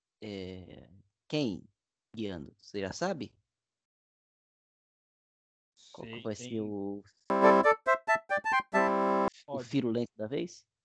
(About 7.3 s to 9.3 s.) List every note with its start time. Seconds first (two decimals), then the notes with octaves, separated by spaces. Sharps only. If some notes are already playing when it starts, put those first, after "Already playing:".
Already playing: G3 C4 E4
7.43 A4 D5
7.64 A4 D5
7.87 C5 E5
8.08 E5 A5
8.30 D5 G5
8.45 A5
8.52 G5 C6
8.74 G3 C4 E4 E5 A5